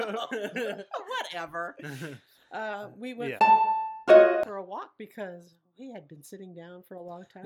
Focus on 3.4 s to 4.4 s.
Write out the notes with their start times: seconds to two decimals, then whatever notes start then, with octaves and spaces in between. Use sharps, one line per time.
3.41 A5
4.08 F4 F#4 C#5 D#5